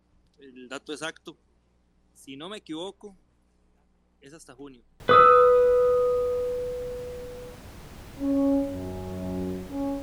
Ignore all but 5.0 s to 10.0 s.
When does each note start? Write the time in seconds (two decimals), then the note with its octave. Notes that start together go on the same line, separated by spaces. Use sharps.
5.09 B4 D#6 E6
8.17 C#4
8.69 F#2
9.69 C#4